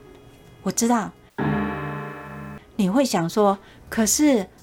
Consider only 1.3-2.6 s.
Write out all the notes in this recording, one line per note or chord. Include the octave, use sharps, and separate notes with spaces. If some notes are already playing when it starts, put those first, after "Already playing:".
D#2 D3 G#3